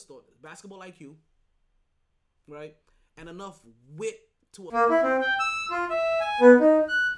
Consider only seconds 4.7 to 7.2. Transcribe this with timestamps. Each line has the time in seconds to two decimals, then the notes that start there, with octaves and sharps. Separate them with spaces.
4.72 A#3
4.90 E4
5.03 C4
5.21 G5
5.39 E6
5.71 F4
5.90 E5
6.20 G#5
6.40 B3
6.60 D#4
6.89 F#6